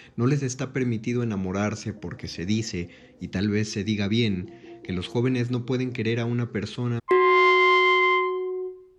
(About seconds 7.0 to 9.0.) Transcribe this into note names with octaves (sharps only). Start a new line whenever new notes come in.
F#4 C6